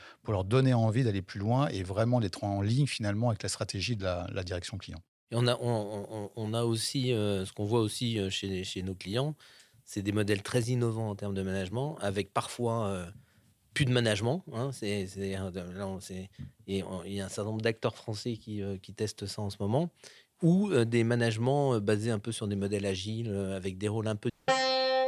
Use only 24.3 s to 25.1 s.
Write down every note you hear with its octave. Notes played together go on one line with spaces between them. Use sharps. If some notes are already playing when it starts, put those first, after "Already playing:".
C4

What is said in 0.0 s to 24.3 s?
pour leur donner envie d'aller plus loin et vraiment d'être en ligne finalement avec la stratégie de la direction client. On a, on, a aussi, euh, ce qu'on voit aussi euh, chez, chez nos clients, c'est des modèles très innovants en termes de management, avec parfois euh, plus de management. Hein, c'est, et il y a un certain nombre d'acteurs français qui, qui, testent ça en ce moment, ou des managements basés un peu sur des modèles agiles, avec des rôles un peu